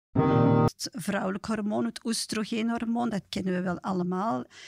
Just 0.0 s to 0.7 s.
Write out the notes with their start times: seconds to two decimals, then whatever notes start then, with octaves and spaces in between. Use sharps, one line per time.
0.16 C3 D#3
0.30 A#2
0.46 C3